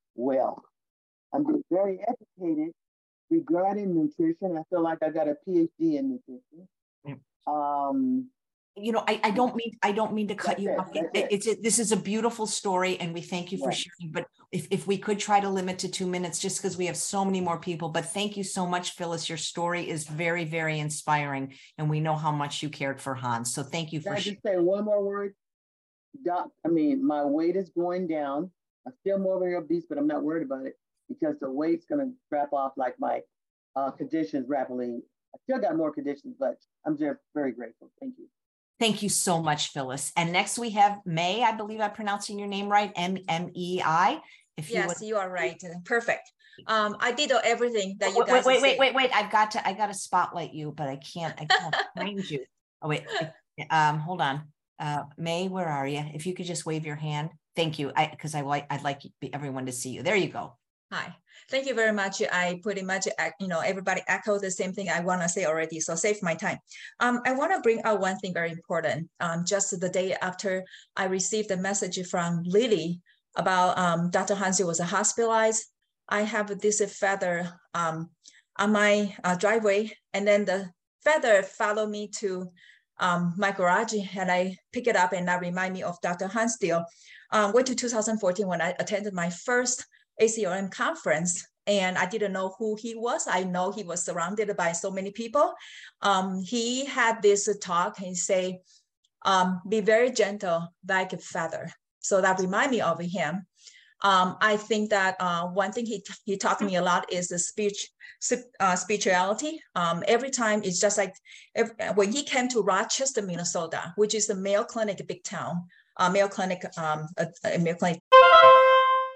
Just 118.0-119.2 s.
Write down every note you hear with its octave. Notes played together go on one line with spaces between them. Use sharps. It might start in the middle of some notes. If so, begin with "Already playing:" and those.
C5
F5
E5
C5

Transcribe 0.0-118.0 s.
well. I'm very educated regarding nutrition. I feel like I got a PhD in nutrition. Um, you know, I, I don't mean I don't mean to cut That's you off. It- it. It's a, this is a beautiful story, and we thank you for Yeah. sharing. But if if we could try to limit to two minutes, just because we have so many more people. But thank you so much, Phyllis. Your story is very very inspiring, and we know how much you cared for Hans. So thank you Can for. I just say one more word? Doc, I mean, my weight is going down. I'm still morbidly obese, but I'm not worried about it because the weight's gonna drop off like my uh, conditions rapidly. I still got more conditions, but I'm just very grateful. Thank you. Thank you so much, Phyllis. And next we have May. I believe I'm pronouncing your name right. M M E I. If you Yes, would. you are right. Perfect. Um, I did everything that you Wait, guys wait, wait, said. wait, wait. I've got to, I got to spotlight you, but I can't, I can't find you. Oh, wait, um, hold on. Uh, May, where are you? If you could just wave your hand. Thank you. I, because I like, I'd like everyone to see you. There you go. Hi, thank you very much. I pretty much, uh, you know, everybody echo the same thing I want to say already, so save my time. Um, I want to bring out one thing very important. Um, just the day after I received a message from Lily about um, Dr. Hansi was hospitalized, I have this feather um, on my uh, driveway, and then the feather followed me to um, my garage, and I pick it up, and that remind me of Dr. Hans. Um, went to 2014 when I attended my first ACOM conference and I didn't know who he was. I know he was surrounded by so many people. Um, he had this talk and say, um, be very gentle like a feather. So that remind me of him. Um, I think that uh, one thing he, he taught me a lot is the speech, uh, spirituality. Um, every time it's just like if, when he came to Rochester, Minnesota, which is the Mayo Clinic big town, uh, Mayo Clinic, um, a, a Mayo Clinic